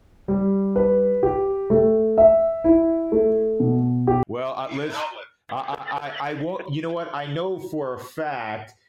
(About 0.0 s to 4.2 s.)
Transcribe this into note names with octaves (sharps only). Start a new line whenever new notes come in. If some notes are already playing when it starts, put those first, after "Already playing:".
G3
B4
G4
A3
E5
E4
A3
B2
G4